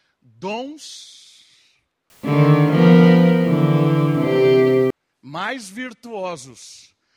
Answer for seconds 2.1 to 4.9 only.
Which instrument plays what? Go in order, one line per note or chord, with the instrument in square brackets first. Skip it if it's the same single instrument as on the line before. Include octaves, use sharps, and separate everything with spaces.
[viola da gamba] D3 D#3
F3 B3 A#4
D3 E3
C3 C4 G4